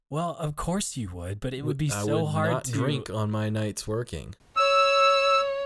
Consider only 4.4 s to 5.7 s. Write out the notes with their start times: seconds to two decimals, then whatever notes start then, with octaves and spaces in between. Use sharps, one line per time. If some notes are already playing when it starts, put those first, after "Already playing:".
4.57 C#5 E6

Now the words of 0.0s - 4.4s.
well, of course you would, but it would be I so would hard not to drink on my nights working.